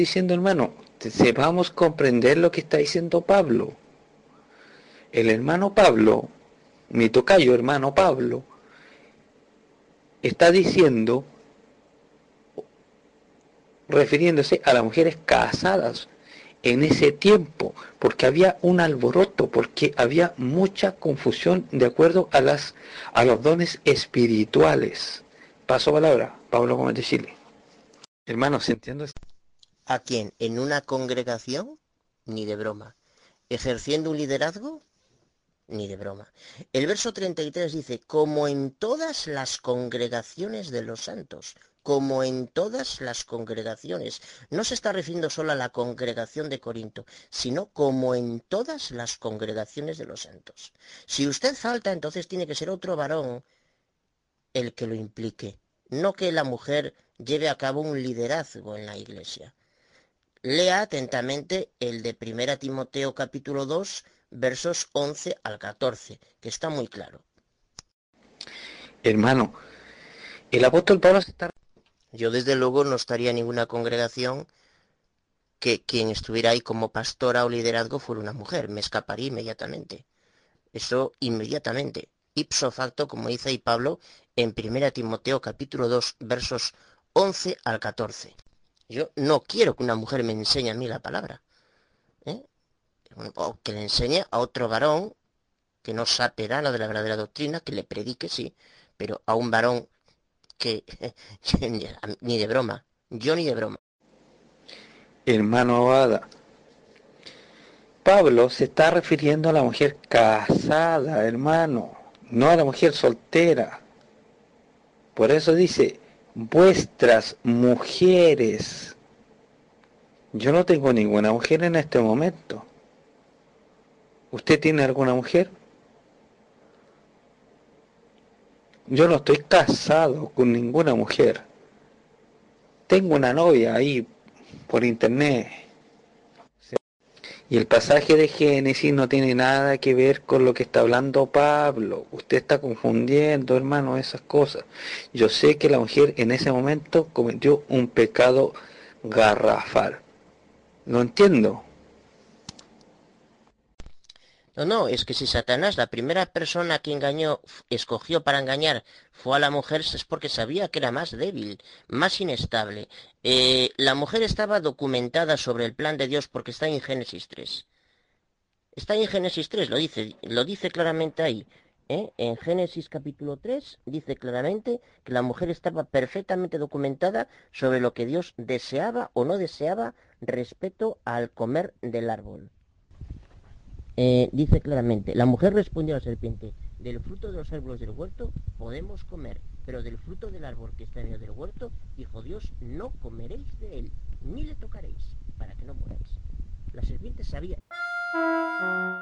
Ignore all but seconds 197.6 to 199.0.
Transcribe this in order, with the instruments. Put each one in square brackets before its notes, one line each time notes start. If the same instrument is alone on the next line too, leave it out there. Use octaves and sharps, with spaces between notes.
[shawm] F5
[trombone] E4
F#3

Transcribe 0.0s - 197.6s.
diciendo, hermano, sepamos comprender lo que está diciendo Pablo. El hermano Pablo mi tocayo hermano Pablo, está diciendo, refiriéndose a las mujeres casadas en ese tiempo, porque había un alboroto, porque había mucha confusión de acuerdo a, las, a los dones espirituales. Paso palabra, Pablo Gómez de Chile. Hermanos, ¿entiendo? ¿A quién? ¿En una congregación? Ni de broma. ¿Ejerciendo un liderazgo? Ni de broma. El verso 33 dice, como en todas las congregaciones de los santos, como en todas las congregaciones. No se está refiriendo solo a la congregación de Corinto, sino como en todas las congregaciones de los santos. Si usted falta, entonces tiene que ser otro varón el que lo implique, no que la mujer lleve a cabo un liderazgo en la iglesia. Lea atentamente el de 1 Timoteo capítulo 2, versos 11 al 14, que está muy claro. Hermano, el apóstol Pablo está... Yo desde luego no estaría en ninguna congregación que quien estuviera ahí como pastora o liderazgo fuera una mujer. Me escaparía inmediatamente. Eso inmediatamente. Ipso facto, como dice ahí Pablo en 1 Timoteo capítulo 2, versos 11 al 14. Yo no quiero que una mujer me enseñe a mí la palabra. ¿eh? Que le enseñe a otro varón que no sabe nada de la verdadera doctrina, que le predique, sí, pero a un varón que ni de broma, yo ni de broma. Hermano Abada, Pablo se está refiriendo a la mujer casada, hermano, no a la mujer soltera. Por eso dice, vuestras mujeres. Yo no tengo ninguna mujer en este momento. ¿Usted tiene alguna mujer? Yo no estoy casado con ninguna mujer. Tengo una novia ahí por internet. Y el pasaje de Génesis no tiene nada que ver con lo que está hablando Pablo. Usted está confundiendo, hermano, esas cosas. Yo sé que la mujer en ese momento cometió un pecado garrafal. Lo entiendo. No, no, es que si Satanás, la primera persona que engañó, escogió para engañar, fue a la mujer, es porque sabía que era más débil, más inestable. Eh, la mujer estaba documentada sobre el plan de Dios porque está en Génesis 3. Está en Génesis 3, lo dice, lo dice claramente ahí. ¿eh? En Génesis capítulo 3 dice claramente que la mujer estaba perfectamente documentada sobre lo que Dios deseaba o no deseaba respecto al comer del árbol. Eh, dice claramente, la mujer respondió a la serpiente, del fruto de los árboles del huerto podemos comer, pero del fruto del árbol que está en medio del huerto, dijo Dios, no comeréis de él, ni le tocaréis, para que no muráis. La serpiente sabía,